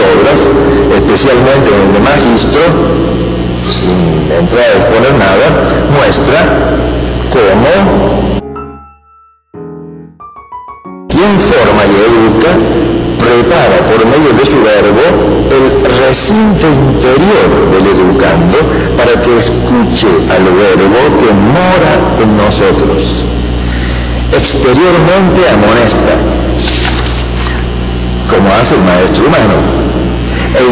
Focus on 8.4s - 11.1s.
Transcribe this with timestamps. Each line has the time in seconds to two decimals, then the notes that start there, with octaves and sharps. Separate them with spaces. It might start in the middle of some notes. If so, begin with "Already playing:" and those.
Already playing: D2 C#3 G#3
8.56 E6
9.54 E2 D3 G#3
10.20 D6
10.36 C#6
10.52 B5
10.68 C#6
10.85 F#3 C#4 C#6